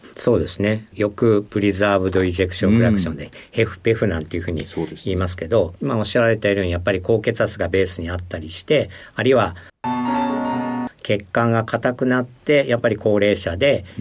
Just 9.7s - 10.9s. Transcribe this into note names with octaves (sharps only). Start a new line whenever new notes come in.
B2 A5
C#4 A#5
A5
G#3
A#5
B2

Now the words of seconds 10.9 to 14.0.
血管が硬くなってやっぱり高齢者で